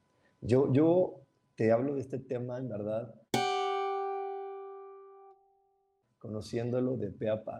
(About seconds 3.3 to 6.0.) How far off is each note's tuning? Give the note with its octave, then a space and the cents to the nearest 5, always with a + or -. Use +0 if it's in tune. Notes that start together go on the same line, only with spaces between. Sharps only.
G4 +0 F#5 +0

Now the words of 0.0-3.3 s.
Yo, yo te hablo de este tema, en verdad,